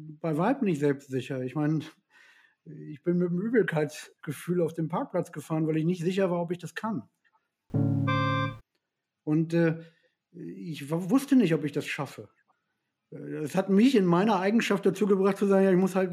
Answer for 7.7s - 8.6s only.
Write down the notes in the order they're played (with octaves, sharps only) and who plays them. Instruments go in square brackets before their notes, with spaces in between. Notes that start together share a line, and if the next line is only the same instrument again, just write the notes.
[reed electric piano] A2 D3 C#4
[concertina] C5 D6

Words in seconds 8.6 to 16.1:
Und äh, ich wusste nicht, ob ich das schaffe. Äh, es hat mich in meiner Eigenschaft dazu gebracht zu sagen, ja, ich muss halt